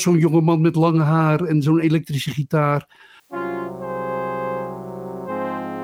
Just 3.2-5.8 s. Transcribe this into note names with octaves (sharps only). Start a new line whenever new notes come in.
C2 C3 F#3 C#4 F4
G#4 C5
G#2 F3 G#3 C4 G#4 C5